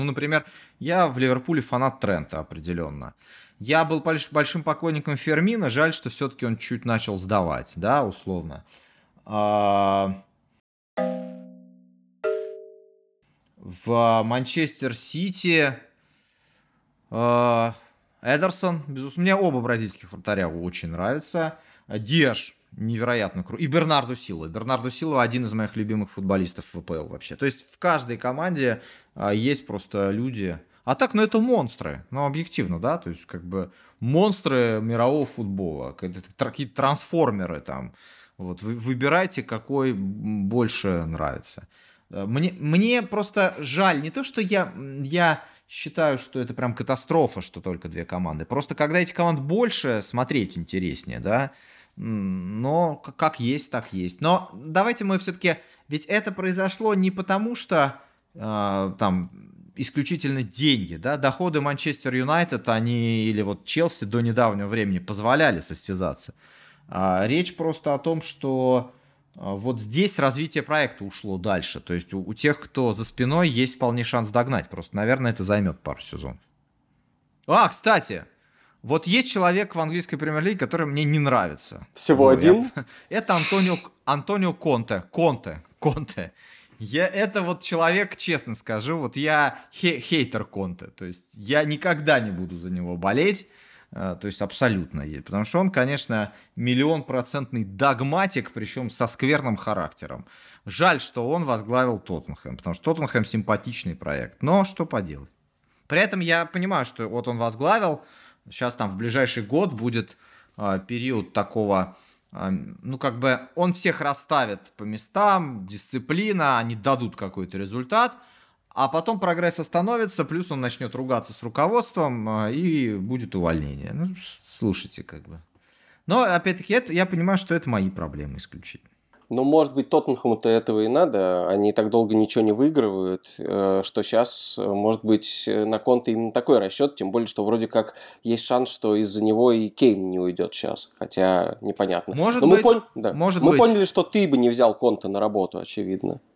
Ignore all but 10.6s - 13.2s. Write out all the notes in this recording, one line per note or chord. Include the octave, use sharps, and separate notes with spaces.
F#3 B3 C5 D#5 E5
G4 A4 D#5